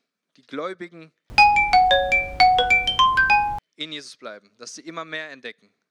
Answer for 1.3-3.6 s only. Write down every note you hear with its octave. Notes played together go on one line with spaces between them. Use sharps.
G#5
D7
F#5
C#5
D7
F#5
B4
D7
G7
C6
G6
G#5